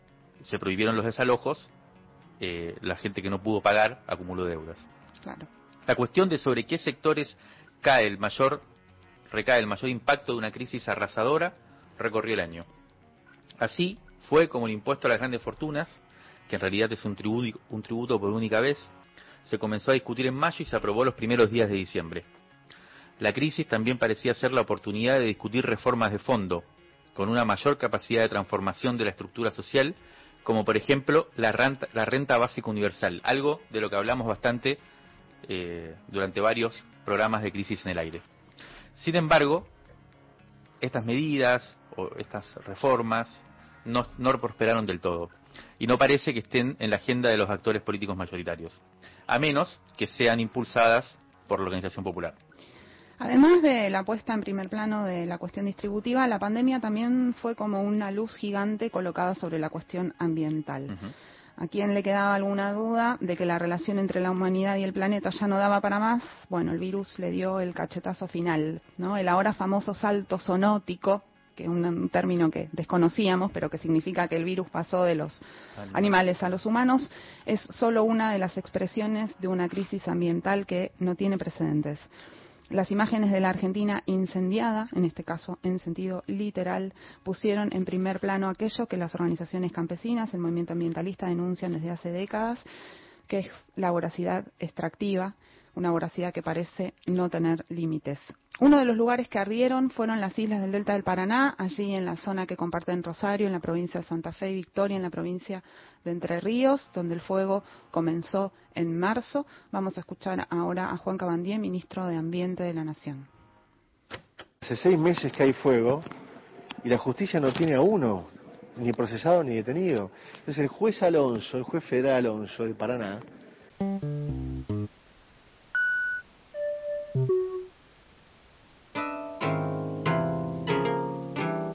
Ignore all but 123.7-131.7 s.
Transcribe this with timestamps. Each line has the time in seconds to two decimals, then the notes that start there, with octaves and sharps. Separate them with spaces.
123.80 G3
124.02 D3
124.29 C2
124.69 G#2
125.75 F#6
126.54 D5
127.15 C3
127.29 F#4
128.95 D4 B4 D#5 E5
129.41 G#2 D#3 C4 C#4 E4 F4
130.05 E2 C3 E3 F4 B5 C6
130.67 C#3 F3 G#4 A#4 A5 B5
130.85 A#3
131.36 E3 G3 D4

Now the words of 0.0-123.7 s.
se prohibieron los desalojos, eh, la gente que no pudo pagar acumuló deudas. Claro. La cuestión de sobre qué sectores cae el mayor recae el mayor impacto de una crisis arrasadora, recorrió el año. Así fue como el impuesto a las grandes fortunas, que en realidad es un tributo, un tributo por única vez, se comenzó a discutir en mayo y se aprobó los primeros días de diciembre. La crisis también parecía ser la oportunidad de discutir reformas de fondo, con una mayor capacidad de transformación de la estructura social, como por ejemplo la renta, básica universal, algo de lo que hablamos bastante eh, durante varios programas de crisis en el aire. Sin embargo, estas medidas o estas reformas no, prosperaron del todo y no parece que estén en la agenda de los actores políticos mayoritarios, a menos que sean impulsadas por la organización popular. Además de la puesta en primer plano de la cuestión distributiva, la pandemia también fue como una luz gigante colocada sobre la cuestión ambiental. ¿A quien le quedaba alguna duda de que la relación entre la humanidad y el planeta ya no daba para más? Bueno, el virus le dio el cachetazo final, ¿no? El ahora famoso salto sonótico que un, un término que desconocíamos, pero que significa que el virus pasó de los animales a los humanos, es solo una de las expresiones de una crisis ambiental que no tiene precedentes. Las imágenes de la Argentina incendiada, en este caso en sentido literal, pusieron en primer plano aquello que las organizaciones campesinas, el movimiento ambientalista denuncian desde hace décadas, que es la voracidad extractiva, una voracidad que parece no tener límites. Uno de los lugares que ardieron fueron las islas del Delta del Paraná, allí en la zona que comparten Rosario, en la provincia de Santa Fe y Victoria, en la provincia de Entre Ríos, donde el fuego comenzó en marzo. Vamos a escuchar ahora a Juan Cabandier, ministro de Ambiente de la Nación. Hace seis meses que hay fuego y la justicia no tiene a uno, ni procesado ni detenido. Entonces el juez Alonso, el juez federal Alonso de Paraná,